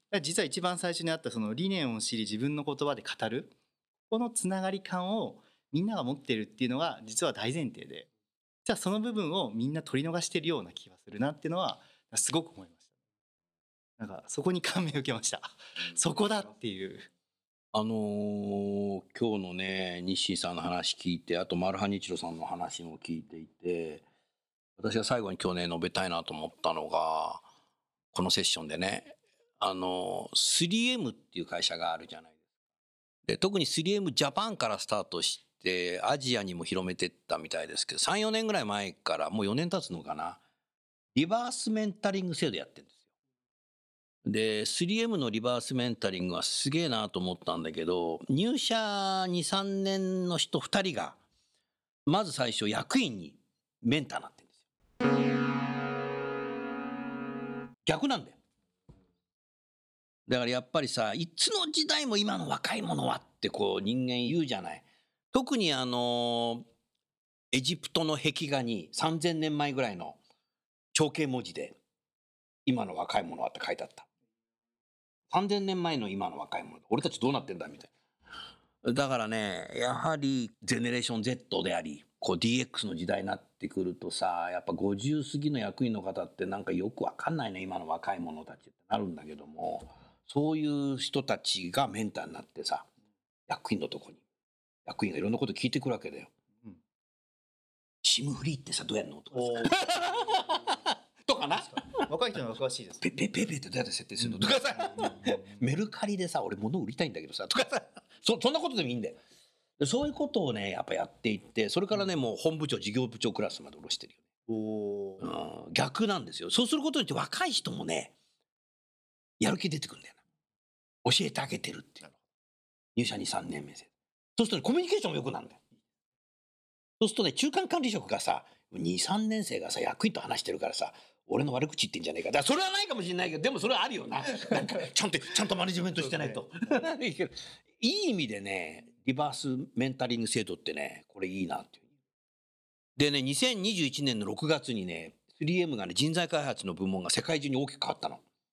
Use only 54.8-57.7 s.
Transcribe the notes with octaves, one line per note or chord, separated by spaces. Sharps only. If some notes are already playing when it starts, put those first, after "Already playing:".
C#3 A#3 B3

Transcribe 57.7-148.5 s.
逆なんだよ。だからやっぱりさ、いつの時代も今の若い者はってこう人間言うじゃない。特にあの、エジプトの壁画に3000年前ぐらいの 長形文字で、今の若い者はって書いてあった。3000年前の今の若い者、俺たちどうなってんだみたい な。だからね、やはりゼネレーション Z であり、こう DX の時代になってくるとさ、やっぱ50過ぎの役員の方ってなんかよくわかんないね、今の若い者たちってなるんだけども、そういう人たちがメンターになってさ、役員のとこに、役員がいろんなこと聞いてくるわけだよ。うんシムフリーってさ、どうやるの？とかさ とかな。若い人の方が詳しいです。ペペペペってどうやって設定するの？とかさ、メルカリでさ、俺物売りたいんだけどさ、とかさ、そそんなことでもいいんだよ。でそういうことをね、やっぱやっていって、それからね、もう本部長、事業部長クラスまで下ろしてるよね。おーうん逆なんですよ。そうすることによって若い人もね、やる気出てくるんだよな。教えてあげてるっていう。入社2、3年目で。そうするとね、コミュニケーションも良くなるんだよ。そうするとね、中間管理職がさ、2、3年生がさ、役員と話してるからさ、俺の悪口言ってんじゃねえか。だからそれはないかもしれないけど、でもそれはあるよな。なんか、ちゃんと、ちゃんとマネジメントしてないと。いいけどいい意味でね、リバースメンタリング制度ってね、これいいなっていう。でね、2021年の6月にね、3M がね、人材開発の部門が世界中に大きく変わったの。